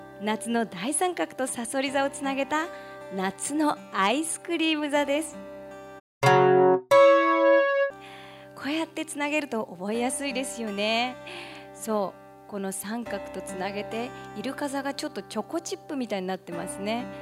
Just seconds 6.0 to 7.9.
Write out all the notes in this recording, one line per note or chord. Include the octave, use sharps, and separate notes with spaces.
C#3 F#3
E4 C#5